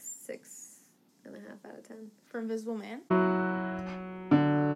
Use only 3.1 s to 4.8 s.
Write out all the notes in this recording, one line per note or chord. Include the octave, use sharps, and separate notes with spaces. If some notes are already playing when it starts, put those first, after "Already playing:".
Already playing: F#3 E4 F#4
D3